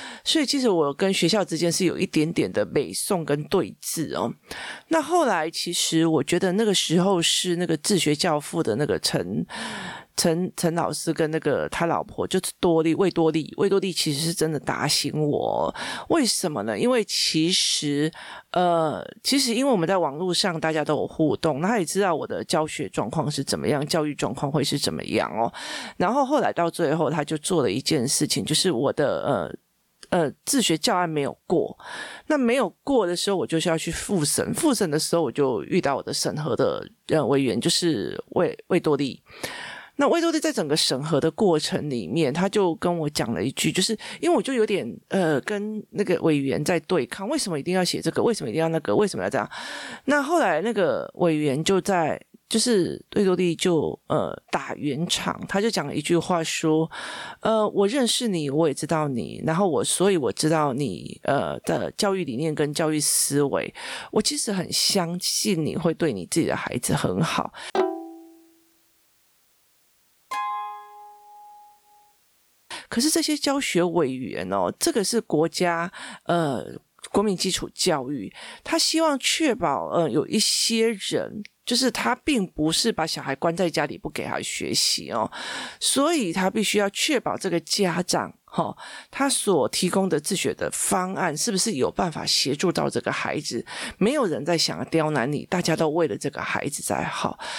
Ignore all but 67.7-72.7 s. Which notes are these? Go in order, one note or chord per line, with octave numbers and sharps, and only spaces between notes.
E4 F#4 G4
G#4 C6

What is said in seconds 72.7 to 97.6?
可是这些教学委员哦，这个是国家呃国民基础教育，他希望确保呃有一些人。就是他并不是把小孩关在家里不给他学习哦，所以他必须要确保这个家长哈、哦，他所提供的自学的方案是不是有办法协助到这个孩子？没有人在想要刁难你，大家都为了这个孩子在好。